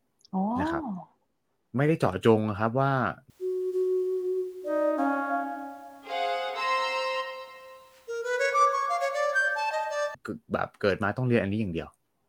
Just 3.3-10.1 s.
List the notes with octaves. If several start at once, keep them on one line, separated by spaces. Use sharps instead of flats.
F#4
F#4
D#4 D5
C#4 F5
G#4 C5 F5 F#5
C5 A#5 C6 E6
A#4
B4
C#5
D6
C#6
F5
C#5
D5
G6
A5
D#5
D5